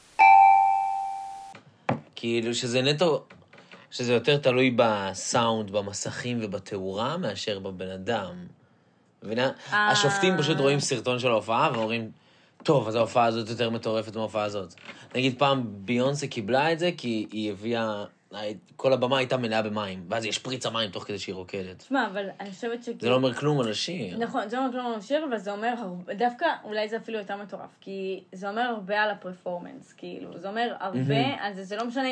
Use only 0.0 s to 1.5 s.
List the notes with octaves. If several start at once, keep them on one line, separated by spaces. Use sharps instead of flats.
G5 A5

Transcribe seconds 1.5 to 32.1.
כאילו, שזה נטו... שזה יותר תלוי בסאונד, במסכים ובתאורה, מאשר בבן אדם. מבינה? אה. השופטים פשוט רואים סרטון של ההופעה ואומרים, טוב, אז ההופעה הזאת יותר מטורפת מההופעה הזאת. נגיד פעם ביונסה קיבלה את זה כי היא הביאה כל הבמה הייתה מלאה במים, ואז יש פריצה מים תוך כדי שהיא רוקדת. תשמע, אבל אני חושבת ש... זה לא אומר כלום על השיר. נכון, זה אומר כלום על השיר, אבל זה אומר הרבה, דווקא אולי זה אפילו יותר מטורף, כי זה אומר הרבה על הפרפורמנס, כאילו, זה אומר הרבה על זה, לא משנה